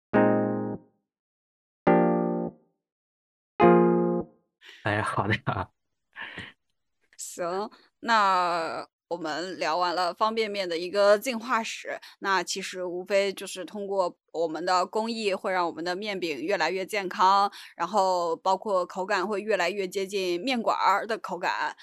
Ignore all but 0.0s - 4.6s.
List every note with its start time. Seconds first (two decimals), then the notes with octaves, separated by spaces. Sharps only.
0.13 A#2 G#3 C4 D#4
1.87 F3 A#3 D4 G4
3.60 F3 A#3 F4 G#4